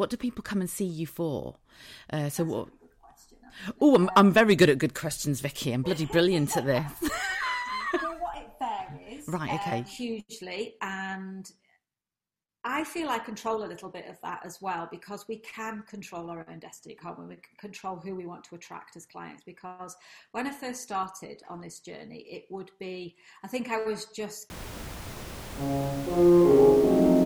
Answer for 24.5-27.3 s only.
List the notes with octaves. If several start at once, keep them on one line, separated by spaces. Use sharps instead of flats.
C#3
F3 F4 C5
C3 D#3 C#4 G#4
F3 F#3 A3 C4 D#4